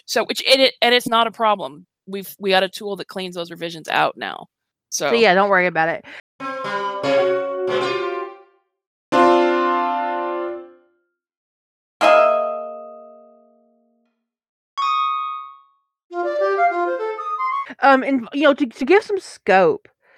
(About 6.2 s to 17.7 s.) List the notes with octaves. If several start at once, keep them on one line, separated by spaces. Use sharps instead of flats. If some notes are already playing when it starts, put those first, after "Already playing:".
C4
G3
C3 G#4 C#5
F#4
B2 G#3 A#3
F4 G4
C4 D4 F4
A#3 G#4 D#5 E5
C#6 D#6
F4
D5
G4
F5
F4
C5
A4
D#6
C6
C#6